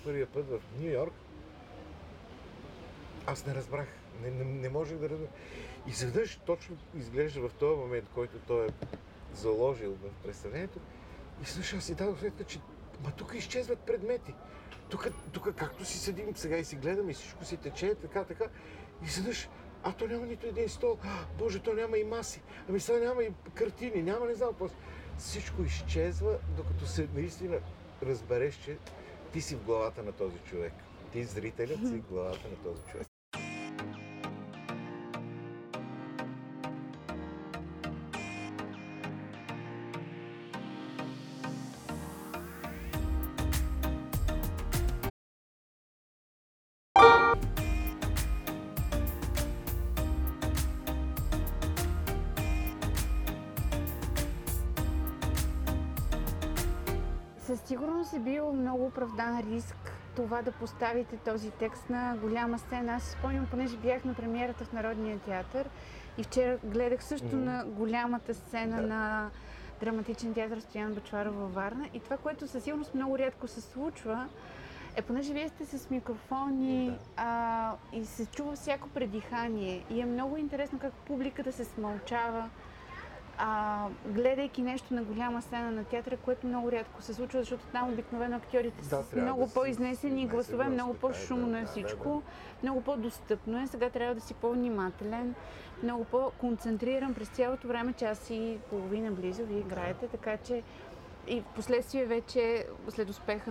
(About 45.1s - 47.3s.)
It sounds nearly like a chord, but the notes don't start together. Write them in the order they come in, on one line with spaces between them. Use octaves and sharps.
G5 D6 A#4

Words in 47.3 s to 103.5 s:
Риск това да поставите този текст на голяма сцена. Аз спомням, понеже бях на премиерата в Народния театър и вчера гледах също Мгм. на голямата сцена Да. на драматичен театър Стоян Бачваров във Варна. И това, което със сигурност много рядко се случва, е понеже вие сте с микрофони Да. а, и се чува всяко предихание. И е много интересно как публиката се смълчава, а, гледайки нещо на голяма сцена на театъра, което много рядко се случва, защото там обикновено актьорите Да, са много да по-изнесени изнесе гласове, глас, много е, по-шумно да, е да, всичко, да, много по-достъпно е. Сега трябва да си по-внимателен, много по-концентриран през цялото време, час и половина близо ви играете, така че и в последствие вече, след успеха